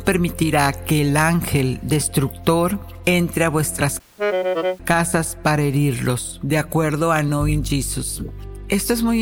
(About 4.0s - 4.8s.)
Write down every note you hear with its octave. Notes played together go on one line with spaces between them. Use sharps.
G#3
F#3
F#3
E3
F#3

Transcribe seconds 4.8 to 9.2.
casas para herirlos, de acuerdo a Knowing Jesus. Esto es muy